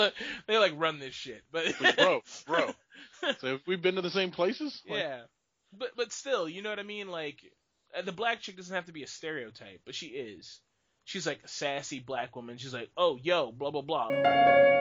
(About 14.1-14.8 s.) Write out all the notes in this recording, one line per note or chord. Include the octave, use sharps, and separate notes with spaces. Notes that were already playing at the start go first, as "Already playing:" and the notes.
Already playing: C#3 C#5
F5
C#5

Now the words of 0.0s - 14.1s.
they like run this shit. But bro, bro. So have we been to the same places? Like, yeah, but but still, you know what I mean? Like uh, the black chick doesn't have to be a stereotype, but she is. She's like a sassy black woman. She's like, oh yo, blah blah blah.